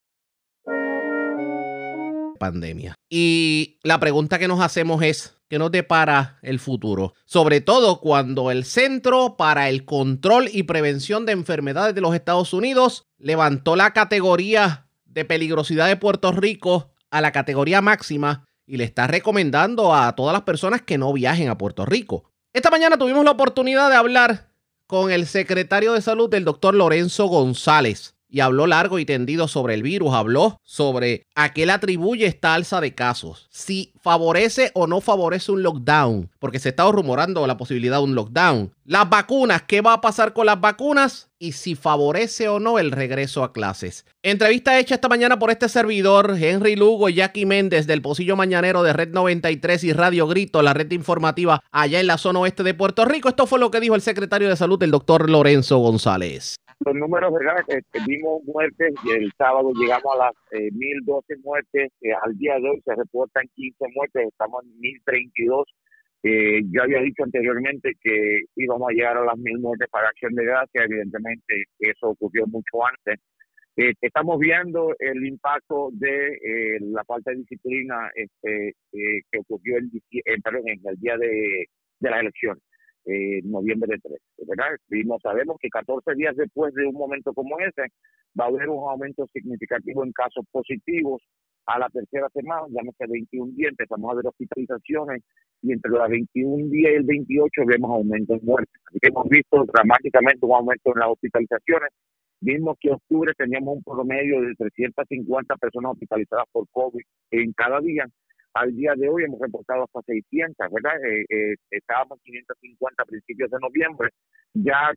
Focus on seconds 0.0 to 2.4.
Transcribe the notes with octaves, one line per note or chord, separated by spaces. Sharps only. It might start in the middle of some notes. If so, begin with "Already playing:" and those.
G#3 A#3 C#4 A#4
D4
C#3 F#5
D#4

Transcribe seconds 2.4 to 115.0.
pandemia. Y la pregunta que nos hacemos es, ¿qué nos depara el futuro? Sobre todo cuando el Centro para el Control y Prevención de Enfermedades de los Estados Unidos levantó la categoría de peligrosidad de Puerto Rico a la categoría máxima y le está recomendando a todas las personas que no viajen a Puerto Rico. Esta mañana tuvimos la oportunidad de hablar con el secretario de salud, el doctor Lorenzo González y habló largo y tendido sobre el virus, habló sobre a qué le atribuye esta alza de casos, si favorece o no favorece un lockdown, porque se está rumorando la posibilidad de un lockdown. Las vacunas, ¿qué va a pasar con las vacunas? Y si favorece o no el regreso a clases. Entrevista hecha esta mañana por este servidor, Henry Lugo Jackie Méndez del Pocillo Mañanero de Red 93 y Radio Grito, la red informativa allá en la zona oeste de Puerto Rico. Esto fue lo que dijo el secretario de salud, el doctor Lorenzo González los números, ¿verdad? Que vimos muertes y el sábado llegamos a las eh, 1012 muertes, eh, al día de hoy se reportan 15 muertes, estamos en 1032. Eh, yo había dicho anteriormente que íbamos a llegar a las mil muertes para acción de gracia, evidentemente eso ocurrió mucho antes. Eh, estamos viendo el impacto de eh, la falta de disciplina este, eh, que ocurrió el, en el día de, de las elecciones eh, noviembre 3, ¿verdad? Y no sabemos que 14 días después de un momento como ese va a haber un aumento significativo en casos positivos a la tercera semana, llámese 21 días, empezamos a ver hospitalizaciones y entre los 21 días y el 28 vemos aumento en muertes. Así que hemos visto dramáticamente un aumento en las hospitalizaciones. Vimos que en octubre teníamos un promedio de 350 personas hospitalizadas por COVID en cada día Al día de hoy hemos reportado hasta 600, ¿verdad? Eh, eh, estábamos en 550 a principios de noviembre, ya